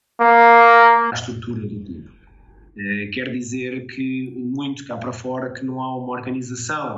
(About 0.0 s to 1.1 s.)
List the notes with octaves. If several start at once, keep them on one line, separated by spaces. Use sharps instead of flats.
A#3